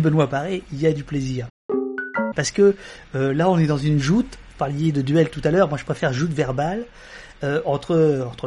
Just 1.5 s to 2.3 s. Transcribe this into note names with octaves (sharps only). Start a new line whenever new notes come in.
C4 G4 G#4
F#6
A3 C#5 A#5 F6 B6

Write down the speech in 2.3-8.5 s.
Parce que euh, là, on est dans une joute. Parliez de duel tout à l'heure. Moi, je préfère joute verbale. Euh, entre entre